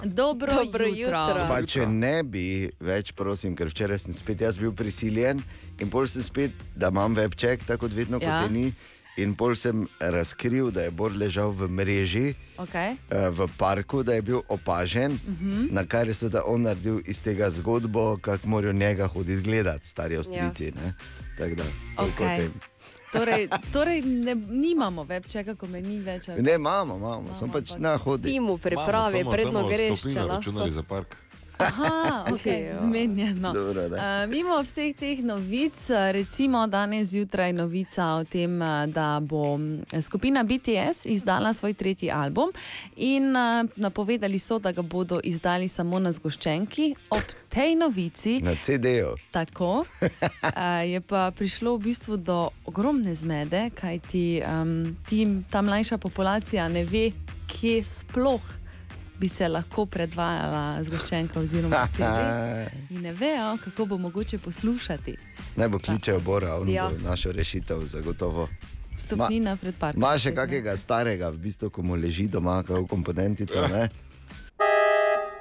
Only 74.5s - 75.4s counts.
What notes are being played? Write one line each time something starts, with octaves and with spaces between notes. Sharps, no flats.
G4 G#4 D#5 E5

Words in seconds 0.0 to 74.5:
Dobro, Dobro jutro. jutro. Pa če ne bi več, prosim, ker včeraj sem spet jaz bil prisiljen in pol sem spet, da imam webček, tako kot vedno, Ja. kot je ni. In pol sem razkril, da je Bor ležal v mreži, Okay. eh, v parku, da je bil opažen, uh Mhm. -huh. na kar je seveda on naredil iz tega zgodbo, kako morajo njega hoditi gledati, stari avstrici. Ja. Tako da, toliko o Okej. tem. Torej, torej ne, nimamo webčeka, ko me ni več. ali- Ne, imamo, imamo, sem pač na hodi. Ti mu pripravi, Imamo samo- predno samo greš, stopnino če lahko. računali za park. Aha, okay, zmenjeno. Dobro. Uh, mimo vseh teh novic, eh, recimo danes zjutraj novica o tem, eh, da bo mm, skupina BTS izdala svoj tretji album in uh, napovedali so, da ga bodo izdali samo na zgoščenki. Ob tej novici Na CD-ju. Tako. Uh, je pa prišlo v bistvu do ogromne zmede, kajti um, ti, ta mlajša populacija ne ve, kje sploh bi se lahko predvajala zgoščenka oziroma CD. In ne vejo, kako bo mogoče poslušati. Naj bo kličejo Bora, on Ja. bo našel rešitev, zagotovo. Stopnina pred parkom. Ma še kakega starega, v bistvu, ko mu leži doma, kot komponentica, ne?